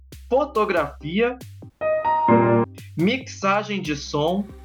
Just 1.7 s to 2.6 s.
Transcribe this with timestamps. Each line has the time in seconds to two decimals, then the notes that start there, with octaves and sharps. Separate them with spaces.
1.81 D#5
2.05 A#5
2.28 A#2 G3 A#3 C6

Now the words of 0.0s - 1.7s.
fotografia,